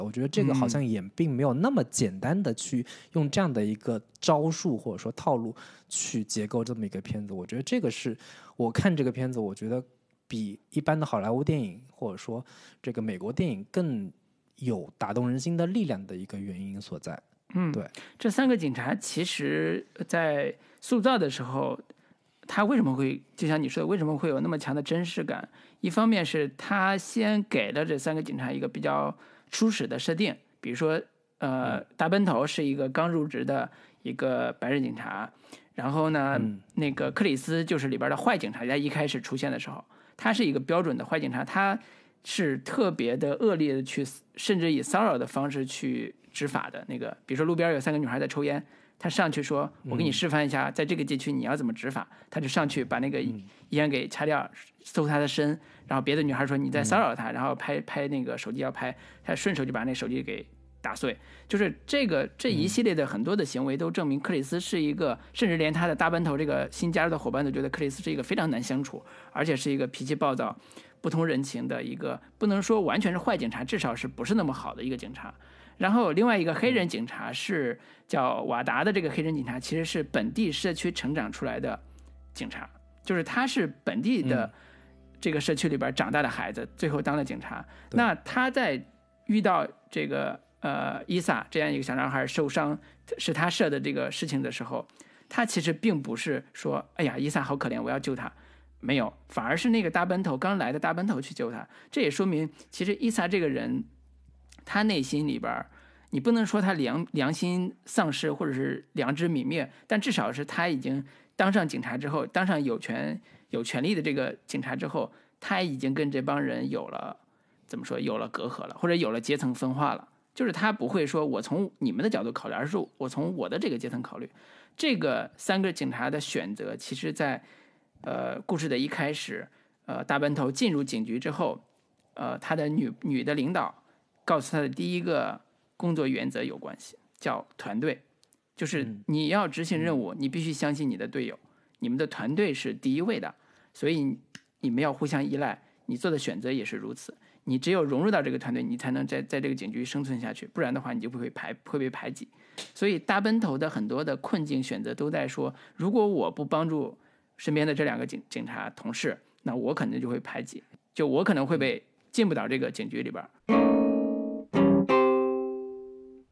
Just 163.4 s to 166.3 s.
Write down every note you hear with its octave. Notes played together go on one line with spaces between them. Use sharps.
A3 A#3 C#4 D#4
B1 E2 G3 C#4
C4 G4 C5